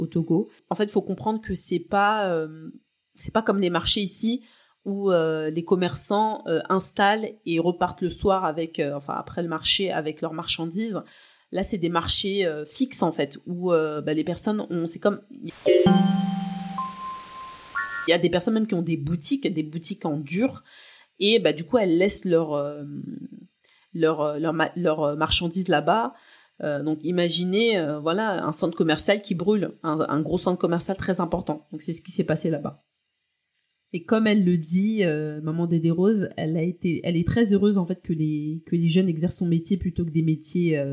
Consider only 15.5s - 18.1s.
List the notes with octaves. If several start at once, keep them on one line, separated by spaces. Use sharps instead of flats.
F4 F#4 G#4 C5 D5
F3 G3 G5 G7
C6
C#6 F6 F#6 A6 A#6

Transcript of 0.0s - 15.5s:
au Togo. En fait, il faut comprendre que c'est pas euh, c'est pas comme les marchés ici où euh, les commerçants installent et repartent le soir avec enfin après le marché avec leurs marchandises. Là, c'est des marchés fixes en fait où bah, les personnes ont c'est comme il